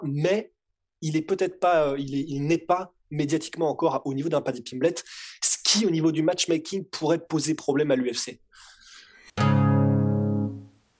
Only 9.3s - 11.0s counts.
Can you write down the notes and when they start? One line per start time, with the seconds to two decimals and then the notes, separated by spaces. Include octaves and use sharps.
9.38 G#2 C#3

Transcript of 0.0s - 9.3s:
mais il est peut-être pas euh, il est il n'est pas médiatiquement encore au niveau d'un Paddy Pimblet, ce au niveau du matchmaking pourrait poser problème à l'UFC.